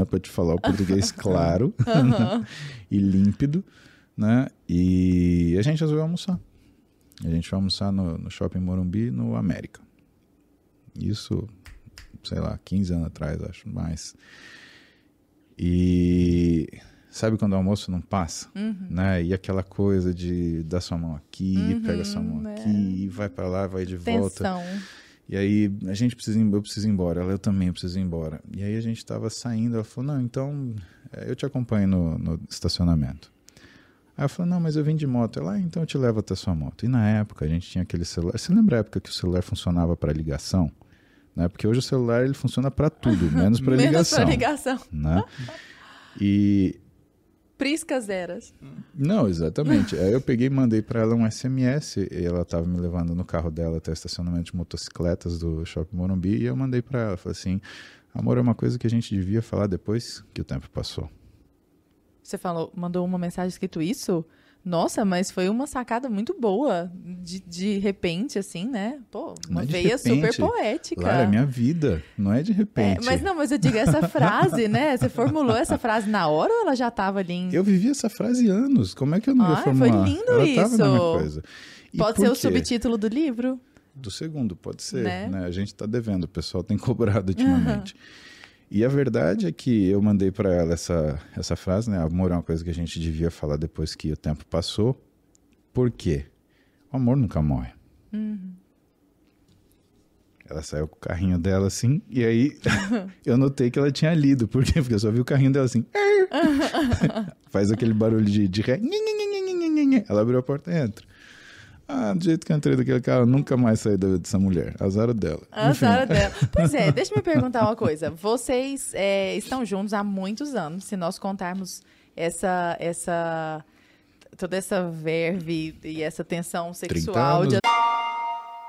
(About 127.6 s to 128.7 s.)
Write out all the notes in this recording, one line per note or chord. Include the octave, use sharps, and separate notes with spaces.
F5 A#5 D6 D#6